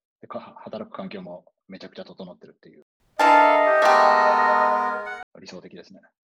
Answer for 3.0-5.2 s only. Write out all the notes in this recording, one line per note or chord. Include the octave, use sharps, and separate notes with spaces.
D3 E3 A4 A#4 D#5 F5 A5
G4
G#3 A3 B3 G4 A#4
F#5